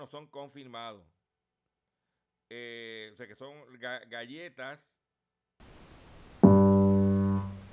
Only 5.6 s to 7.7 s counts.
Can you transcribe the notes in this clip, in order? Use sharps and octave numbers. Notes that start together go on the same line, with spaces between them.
G2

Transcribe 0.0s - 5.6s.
no son confirmados. Eh, o sea que son ga- galletas